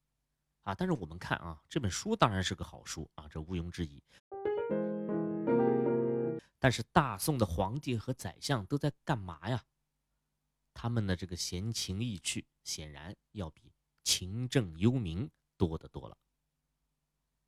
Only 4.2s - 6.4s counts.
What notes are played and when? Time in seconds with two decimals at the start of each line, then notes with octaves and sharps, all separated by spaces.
4.32 G4
4.45 G#4
4.57 A#4
4.69 E3 G#3 C5
5.09 E3 G#3
5.47 C3 F3 A#3 A#4
5.59 G4
5.67 G#4
5.85 C3 F3 A#3 A#4
6.24 E3